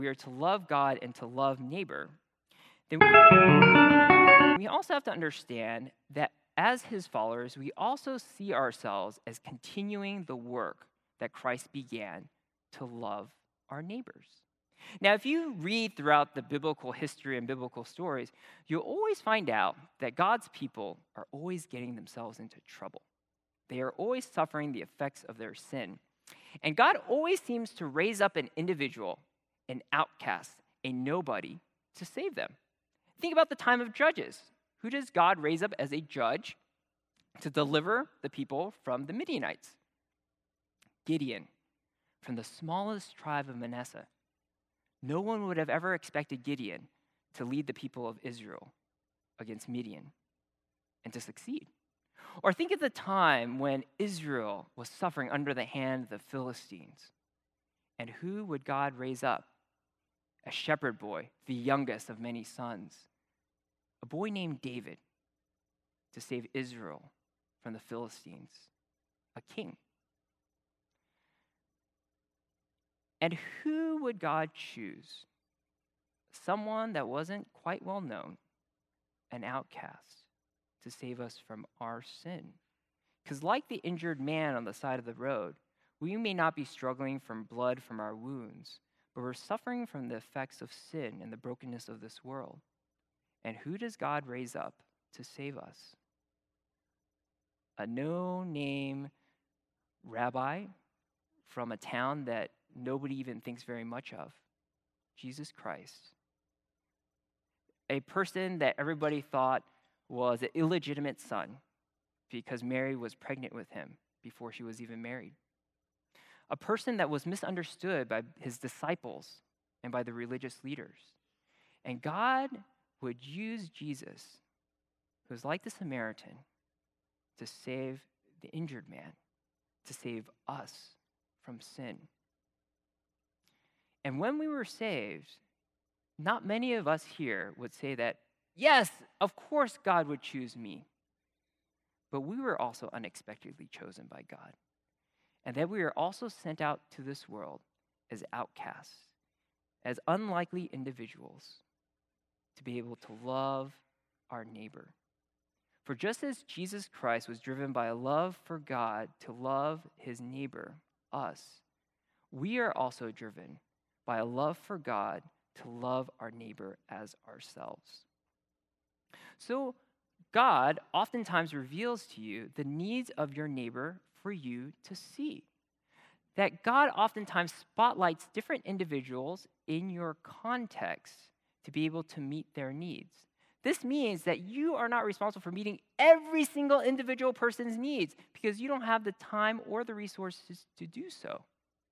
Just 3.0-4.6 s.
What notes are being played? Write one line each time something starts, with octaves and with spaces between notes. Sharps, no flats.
G#4
E5
F#3
D3
A#4
D4
D4
F#4
C#5
D4